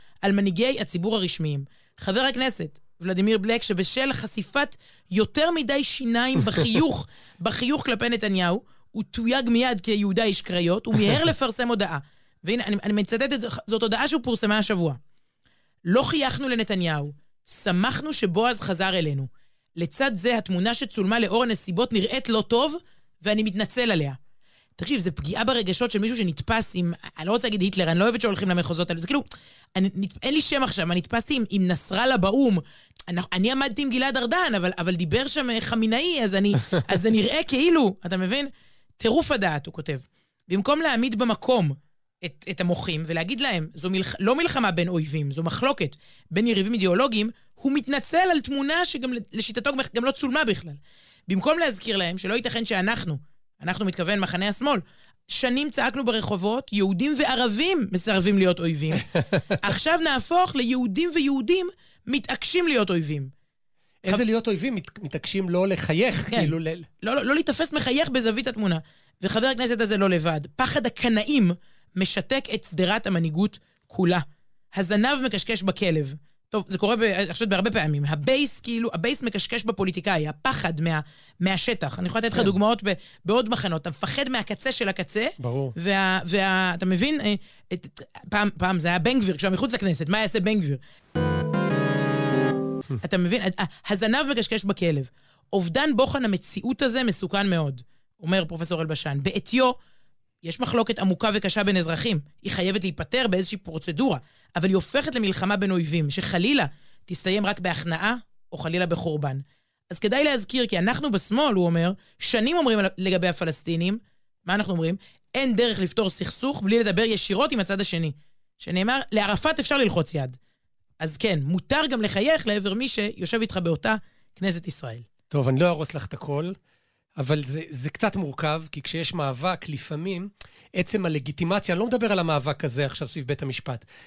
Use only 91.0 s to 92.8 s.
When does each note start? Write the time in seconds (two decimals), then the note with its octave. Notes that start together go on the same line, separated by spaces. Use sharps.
91.15 F2 D#3 A3 B4 F#5
91.54 G3 C4 F4
91.70 C#3 D#4 G#4
92.33 C4 G4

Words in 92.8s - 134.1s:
אתה מבין, הזנב מקשקש בכלב. אובדן בוחן המציאות הזה מסוכן מאוד, אומר פרופסור אלבשן. בעטיו, יש מחלוקת עמוקה וקשה בין אזרחים. היא חייבת להיפתר באיזושהי פרוצדורה, אבל היא הופכת למלחמה בין אויבים, שחלילה תסתיים רק בהכנעה, או חלילה בחורבן. אז כדאי להזכיר, כי אנחנו בשמאל, הוא אומר, שנים אומרים לגבי הפלסטינים, מה אנחנו אומרים? אין דרך לפתור סכסוך בלי לדבר ישירות עם הצד השני. שנאמר, לערפאת אפשר ללחוץ יד. אז כן, מותר גם לחייך לעבר מי שיושב איתך באותה כנסת ישראל. טוב, אני לא אהרוס לך את הכל, אבל זה, זה קצת מורכב, כי כשיש מאבק, לפעמים עצם הלגיטימציה, אני לא מדבר על המאבק הזה עכשיו סביב בית המשפט,